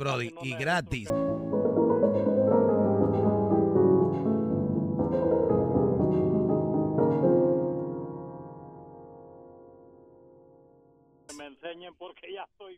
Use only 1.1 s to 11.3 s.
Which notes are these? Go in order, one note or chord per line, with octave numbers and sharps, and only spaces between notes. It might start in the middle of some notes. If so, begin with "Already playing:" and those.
Already playing: A1 C#4 C#5
A1
G#3 B3 B4
A#3 A#4
E3 A#3 A#4
B3 B4
G#2 C#5
C5
G#2 B4
C4 C5
A4
E3 A#3 A#4
G#3 G#4
G#2
G3 G4
E2 G#4
G4
G3 G#3 G#4
E3 G3 G4
C#3 F#3 F#4
E3
A3
G1
E3
E2
C5
E3 B4
A#4
A4
F1 G#3 G#4
E2 G3 G4
D#3 F#3 F#4
C3
G#3 G#4
D#3 G#3 G#4
D#3
C#3 A#3 A#4
F3 C4 C5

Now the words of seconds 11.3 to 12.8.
Que me enseñen porque ya estoy